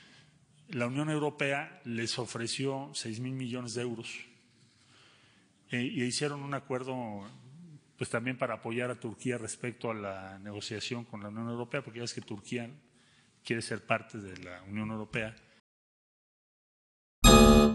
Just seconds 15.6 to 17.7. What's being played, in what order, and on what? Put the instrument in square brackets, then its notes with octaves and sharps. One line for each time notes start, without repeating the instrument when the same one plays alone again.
[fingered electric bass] E1 A1 A#3 [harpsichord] D2 G#5 D#6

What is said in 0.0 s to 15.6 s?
la Unión Europea les ofreció seis mil millones de euros eh, y hicieron un acuerdo pues también para apoyar a Turquía respecto a la negociación con la Unión Europea, porque ya es que Turquía quiere ser parte de la Unión Europea